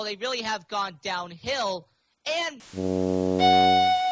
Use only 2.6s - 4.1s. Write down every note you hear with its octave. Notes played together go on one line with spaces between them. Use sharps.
F#2
F#5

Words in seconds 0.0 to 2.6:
they really have gone downhill and